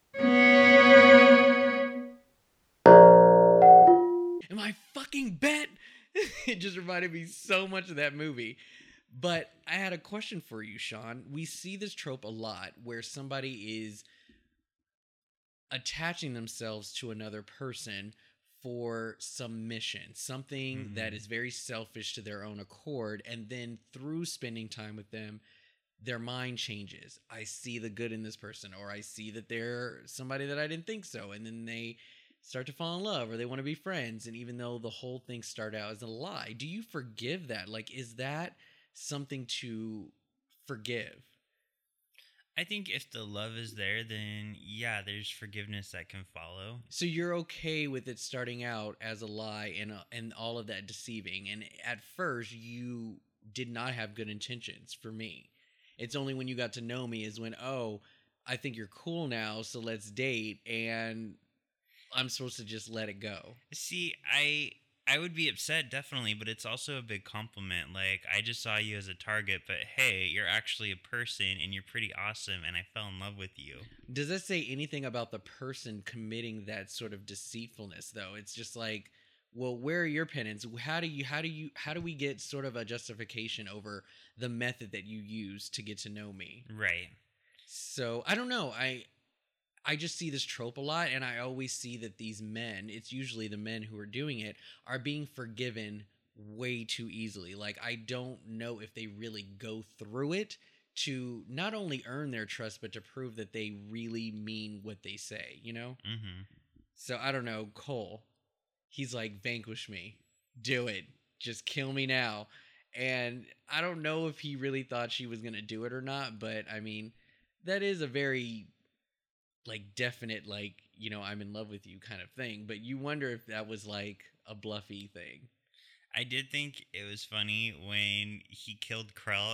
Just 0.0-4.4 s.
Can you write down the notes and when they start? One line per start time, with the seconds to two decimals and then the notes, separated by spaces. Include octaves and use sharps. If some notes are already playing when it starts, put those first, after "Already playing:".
0.19 B3 C#5
2.86 A#1 A#5
3.62 F#5
3.87 F4